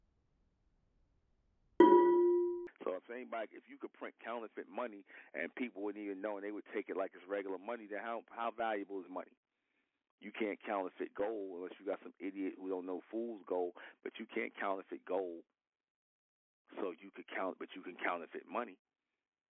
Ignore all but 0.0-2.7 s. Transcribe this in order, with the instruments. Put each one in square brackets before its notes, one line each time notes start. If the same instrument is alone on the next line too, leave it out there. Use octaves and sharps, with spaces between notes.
[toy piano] F4